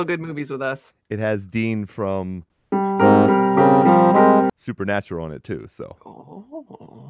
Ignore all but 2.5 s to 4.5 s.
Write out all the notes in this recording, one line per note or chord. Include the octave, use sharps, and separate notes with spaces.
G3
G#2 C4 G4 A#4
G3
C#3 C4 G4 A#4
F3 G3
G#3 C4 G4 A#4